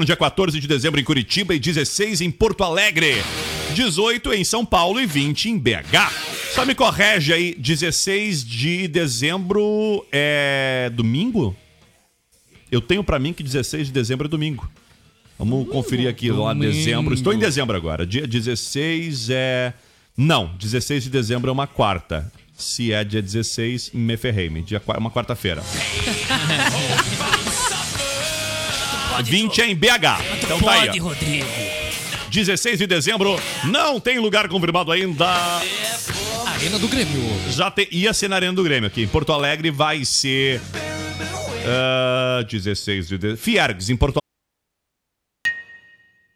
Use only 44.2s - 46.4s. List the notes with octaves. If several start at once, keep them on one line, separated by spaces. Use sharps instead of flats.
A#6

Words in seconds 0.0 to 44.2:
no dia 14 de dezembro em Curitiba e 16 em Porto Alegre. 18 em São Paulo e 20 em BH. Só me corrige aí, 16 de dezembro é domingo? Eu tenho pra mim que 16 de dezembro é domingo. Vamos conferir aqui lá domingo. dezembro. Estou em dezembro agora. Dia 16 é. Não, 16 de dezembro é uma quarta. Se é dia 16, me ferrei. me. Dia, uma quarta-feira. 20 é em BH. Então tá aí. ó. Rodrigo. 16 de dezembro, não tem lugar confirmado ainda. Arena do Grêmio. Já te- ia ser na Arena do Grêmio aqui. Em Porto Alegre vai ser. ah, 16 de dezembro. Fiergs, em Porto